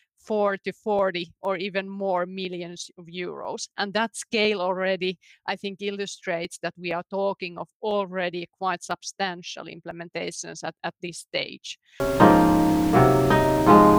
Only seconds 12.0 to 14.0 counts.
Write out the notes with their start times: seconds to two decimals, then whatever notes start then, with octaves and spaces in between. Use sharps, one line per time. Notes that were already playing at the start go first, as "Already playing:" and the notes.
Already playing: C3 F#3 C#4
12.20 G#2 F3 A#3 D#4
12.93 C3 F#3 A#3
13.30 D#4
13.66 G#2 F3 G#3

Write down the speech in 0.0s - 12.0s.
4 to 40 or even more millions of euros. And that scale already, I think, illustrates that we are talking of already quite substantial implementations at, at this stage